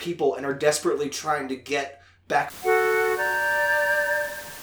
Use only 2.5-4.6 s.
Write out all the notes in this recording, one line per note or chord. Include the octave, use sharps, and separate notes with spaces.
F#4 A4 F#5
D5 A#5 G6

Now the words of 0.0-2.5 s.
people and are desperately trying to get back